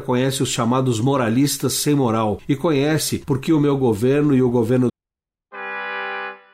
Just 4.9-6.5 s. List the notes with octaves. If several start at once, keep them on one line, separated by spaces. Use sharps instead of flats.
G3 C4 G4 B4 G#5